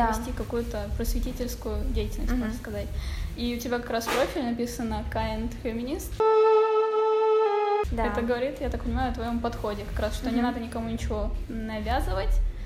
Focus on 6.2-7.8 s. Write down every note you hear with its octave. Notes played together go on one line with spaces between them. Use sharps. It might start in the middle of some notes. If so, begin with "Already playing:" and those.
Already playing: A4
A4
G#4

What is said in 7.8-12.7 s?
Да. Это говорит, я так понимаю, о твоем подходе, как раз, что угу. не надо никому ничего навязывать,